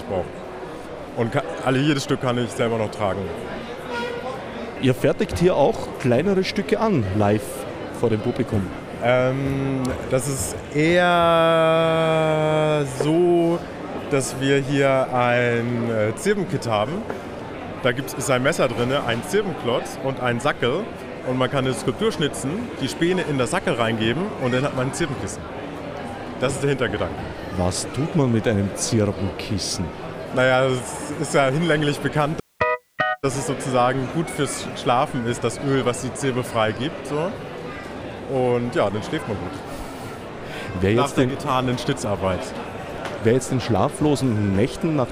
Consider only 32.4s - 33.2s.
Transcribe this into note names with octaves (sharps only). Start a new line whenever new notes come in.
B4 D#5
D#5 F#5